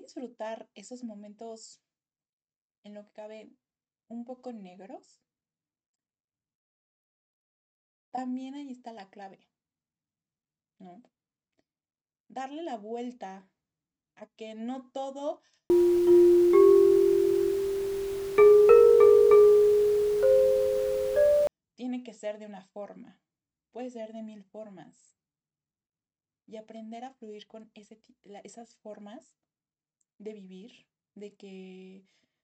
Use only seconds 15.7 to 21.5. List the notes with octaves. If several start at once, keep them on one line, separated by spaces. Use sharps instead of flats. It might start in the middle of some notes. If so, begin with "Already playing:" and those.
Already playing: F4
F4
G4
G#4
A#4
G#4
G#4
C5
D5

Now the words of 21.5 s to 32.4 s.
tiene que ser de una forma, puede ser de mil formas. Y aprender a fluir con esas formas de vivir, de que